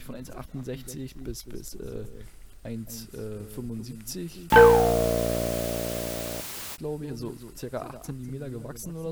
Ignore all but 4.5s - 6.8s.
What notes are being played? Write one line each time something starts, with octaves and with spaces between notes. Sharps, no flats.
A#1 A#4 A5